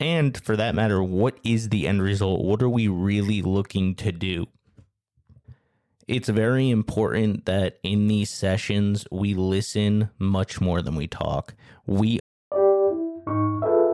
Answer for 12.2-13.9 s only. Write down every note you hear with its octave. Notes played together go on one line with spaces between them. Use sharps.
G4 D5
E4
G#2 D#4 C#6
F4 G#4 A4 B4 E5